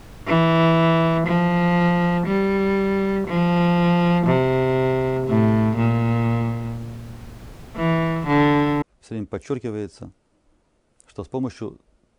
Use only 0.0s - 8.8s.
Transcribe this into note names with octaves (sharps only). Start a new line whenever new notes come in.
E3
F3
G3
F3
C3
A2
A#2
E3
D3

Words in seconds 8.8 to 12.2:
все время подчеркивается, что с помощью